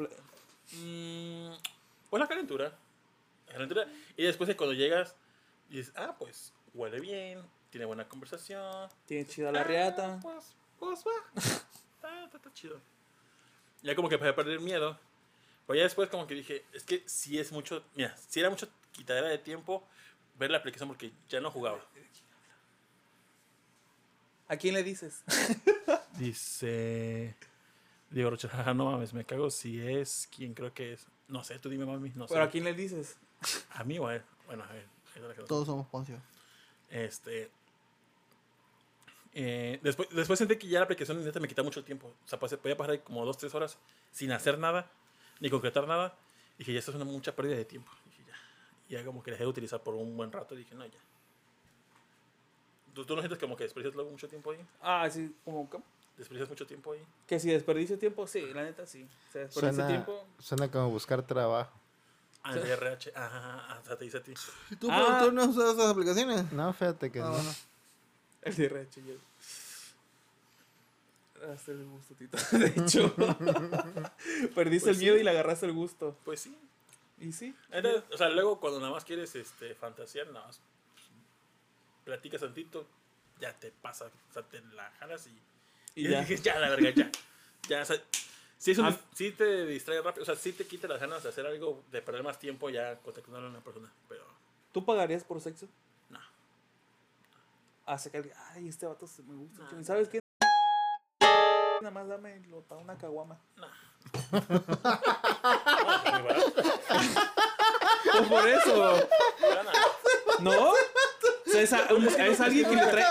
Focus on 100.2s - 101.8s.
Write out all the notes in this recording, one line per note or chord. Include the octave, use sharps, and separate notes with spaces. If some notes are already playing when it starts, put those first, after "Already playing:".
G#5
G#4 A4 D5 D#5